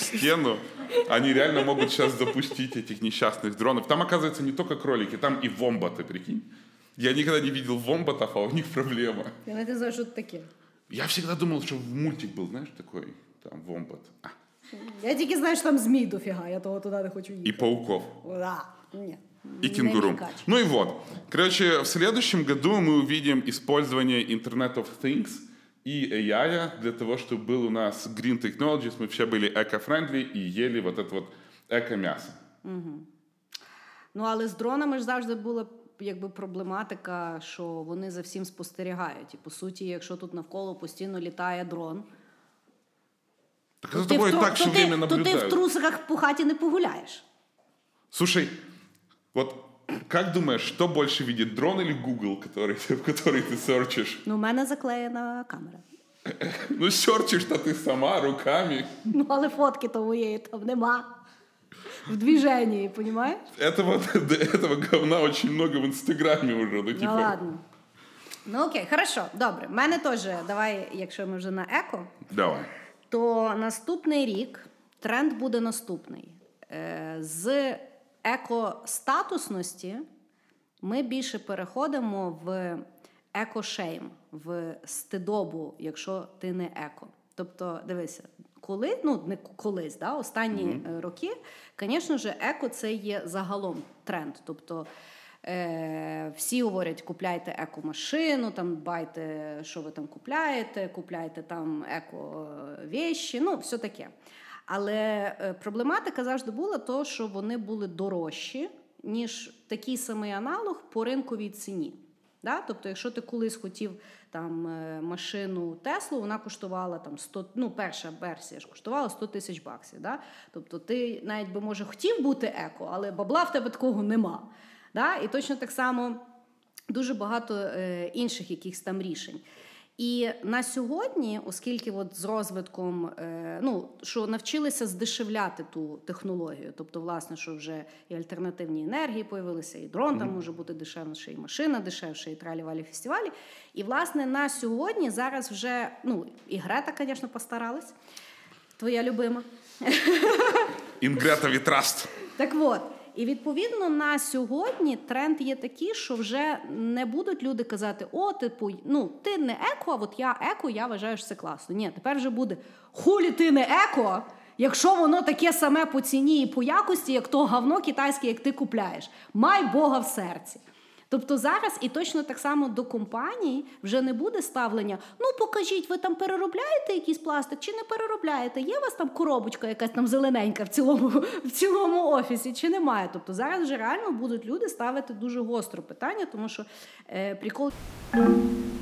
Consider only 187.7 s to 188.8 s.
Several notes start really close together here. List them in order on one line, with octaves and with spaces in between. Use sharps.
A#3 A#4 G#3 B3 F4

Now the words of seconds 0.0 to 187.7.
стену. Они реально могут сейчас запустить этих несчастных дронов. Там, оказывается, не только кролики, там и вомбаты, прикинь. Я никогда не видел вомбатов, а у них проблема. Я не знаю, що це таке. Я всегда думал, что мультик был, знаешь, такой, там, вомбат. А, Я тільки знаю, що там змій дофіга, я того туди не хочу И їхати. пауков. Да. Ні. И Не кенгуру. лікач. Ну и вот. Короче, в следующем году мы увидим использование Internet of Things и AI для того, чтобы был у нас Green Technologies, мы все были эко-френдли и ели вот это вот эко-мясо. Ну, але з дронами ж завжди була якби проблематика, що вони за всім спостерігають. І по суті, якщо тут навколо постійно літає дрон, Так за ти тобой в тру- так все то, ти, время то ти в наблюдают. трусиках по хаті не погуляєш. Слушай, вот как думаешь, что больше видит, дрон или Google, который, в который ты серчишь? Ну, у мене заклеєна камера. Ну, серчишь-то ты сама, руками. Ну, але фотки твоєї там нема. В движенні, понімаєш? Этого, до этого говна очень много в Инстаграме уже. Ну, Ну типа, ладно. Ну окей, хорошо, добре. У мене теж, давай, якщо ми вже на еко, Давай. то наступний рік тренд буде наступний. Е, З екостатусності ми більше переходимо в екошейм, в стидобу, якщо ти не еко. Тобто, дивися, коли, ну не колись, да, останні е, роки, звісно ж, еко це є загалом тренд. Тобто Е, всі говорять, купляйте еко-машину, там дбайте, що ви там купляєте, купляйте там еко-вещі, ну, все таке. Але е, проблематика завжди була то, що вони були дорожчі, ніж такий самий аналог по ринковій ціні. Да? Тобто, якщо ти колись хотів там е, машину Теслу, вона коштувала там 100, ну перша версія ж коштувала 100 тисяч баксів. Да? Тобто ти навіть би може хотів бути еко, але бабла в тебе такого нема. Да? І точно так само дуже багато е, інших якихось там рішень. І на сьогодні, оскільки от з розвитком, е, ну що навчилися здешевляти ту технологію, тобто, власне, що вже і альтернативні енергії появилися, і дрон там може бути дешевше, і машина дешевше, і тралі-валі фестивалі. І власне на сьогодні зараз вже ну і Грета, звісно, постаралась. Твоя любима. In Greta we trust. Так от. І відповідно на сьогодні тренд є такий, що вже не будуть люди казати: О, типу, ну ти не еко, а от я еко, я вважаю, що це класно. Ні, тепер вже буде хулі ти не еко, якщо воно таке саме по ціні і по якості, як то говно китайське, як ти купляєш. Май Бога в серці. Тобто зараз і точно так само до компаній вже не буде ставлення: ну покажіть, ви там переробляєте якийсь пластик чи не переробляєте? Є у вас там коробочка, якась там зелененька в цілому в цілому офісі, чи немає? Тобто зараз вже реально будуть люди ставити дуже гостро питання, тому що е, прикол